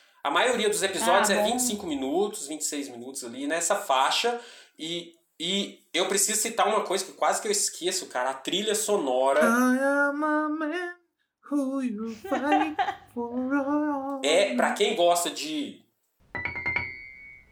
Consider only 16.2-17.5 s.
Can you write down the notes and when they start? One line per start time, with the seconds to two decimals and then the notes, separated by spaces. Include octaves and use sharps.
16.35 B6
16.45 C#7
16.56 C7
16.66 C7
16.76 C#7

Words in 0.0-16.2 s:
A maioria dos episódios ah, é 25 minutos, 26 minutos ali nessa faixa. E e eu preciso citar uma coisa que quase que eu esqueço, cara. A trilha sonora. é, pra quem gosta de,